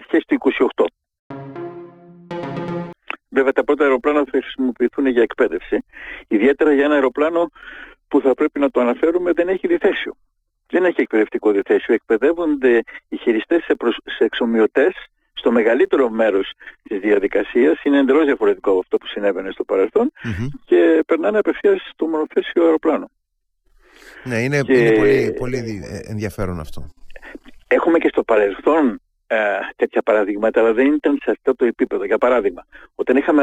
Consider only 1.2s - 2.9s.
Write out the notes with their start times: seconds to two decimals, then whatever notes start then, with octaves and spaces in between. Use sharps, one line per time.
1.30 C#3
1.55 F3
2.31 F3
2.43 C#3
2.56 F3
2.68 F3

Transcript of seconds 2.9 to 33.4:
Βέβαια τα πρώτα αεροπλάνα θα χρησιμοποιηθούν για εκπαίδευση. Ιδιαίτερα για ένα αεροπλάνο που θα πρέπει να το αναφέρουμε δεν έχει διθέσιο. Δεν έχει εκπαιδευτικό διθέσιο. Εκπαιδεύονται οι χειριστές σε, προσ... σε εξομοιωτές στο μεγαλύτερο μέρος της διαδικασίας. Είναι εντελώς διαφορετικό από αυτό που συνέβαινε στο παρελθον και περνάνε απευθείας στο μονοθέσιο αεροπλάνο. Ναι, είναι, είναι πολύ, πολύ ενδιαφέρον αυτό. Έχουμε και στο παρελθόν ε, τέτοια παραδείγματα, αλλά δεν ήταν σε αυτό το επίπεδο. Για παράδειγμα, όταν είχαμε